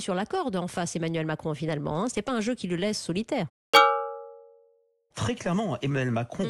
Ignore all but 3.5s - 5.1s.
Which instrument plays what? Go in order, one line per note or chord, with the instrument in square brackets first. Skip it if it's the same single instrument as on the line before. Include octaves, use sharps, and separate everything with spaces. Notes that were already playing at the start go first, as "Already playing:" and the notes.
[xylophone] A#4 C#5 G#5 D6 E6 F6